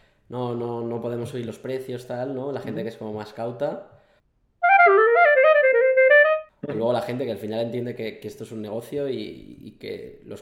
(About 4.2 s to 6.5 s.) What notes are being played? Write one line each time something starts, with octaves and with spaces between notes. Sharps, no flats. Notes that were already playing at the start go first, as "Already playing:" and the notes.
F5
G5
F5
G4
A4
A#4
F5
D5
C5
D#5
D5
C5
A#4
C5
C5
D5
D#5